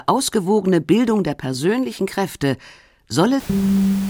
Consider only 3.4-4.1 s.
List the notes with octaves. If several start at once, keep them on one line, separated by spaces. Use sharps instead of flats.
G3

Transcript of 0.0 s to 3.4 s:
ausgewogene Bildung der persönlichen Kräfte solle